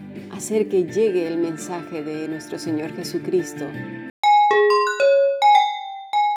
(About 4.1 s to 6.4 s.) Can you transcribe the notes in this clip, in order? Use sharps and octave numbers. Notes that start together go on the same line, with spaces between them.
G#5
G#4
C6
F#6
C#5
G#5
G5
G#5